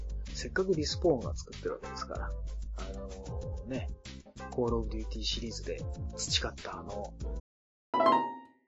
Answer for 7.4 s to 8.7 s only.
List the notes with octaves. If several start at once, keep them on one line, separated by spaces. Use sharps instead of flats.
B5
E5
C6
A#5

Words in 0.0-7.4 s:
せっかく Respawn が作ってるわけですから、あのー、ね、コールオブデューティーシリーズで培ったあの